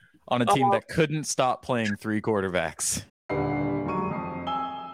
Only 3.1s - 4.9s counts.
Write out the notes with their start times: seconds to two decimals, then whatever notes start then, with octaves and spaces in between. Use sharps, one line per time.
3.29 D#1 D3 G3 B4 F#5 C7
3.86 F1 F#3 G#3 C#6 D#7
4.11 F2 C7
4.47 G#5 E6 G7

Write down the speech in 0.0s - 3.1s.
On a team Uh, that couldn't stop playing three quarterbacks.